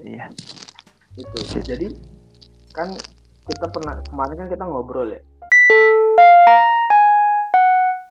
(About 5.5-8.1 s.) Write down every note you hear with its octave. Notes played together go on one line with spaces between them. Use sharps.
B6
A4
F5
A#5
G#5
F#5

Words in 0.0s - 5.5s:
Iya itu jadi kan kita pernah kemarin kan kita ngobrol ya